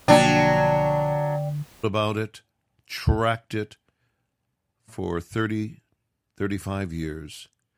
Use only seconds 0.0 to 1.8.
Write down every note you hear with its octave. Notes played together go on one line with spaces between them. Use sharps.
B1 D3 F3 F#3 A#3 D4 D5 G5